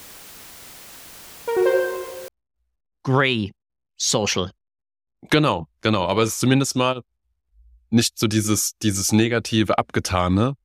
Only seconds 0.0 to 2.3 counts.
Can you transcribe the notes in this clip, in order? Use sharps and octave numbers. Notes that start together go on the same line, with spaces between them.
A#4
F#4
C5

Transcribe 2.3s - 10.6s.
Gray Social. Genau, genau. Aber es ist zumindest mal nicht so dieses, dieses negative, abgetane.